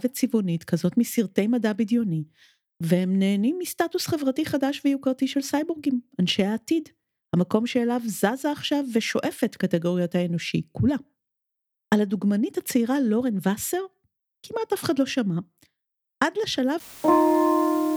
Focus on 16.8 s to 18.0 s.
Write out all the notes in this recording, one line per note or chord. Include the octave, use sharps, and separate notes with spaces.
D#4 F4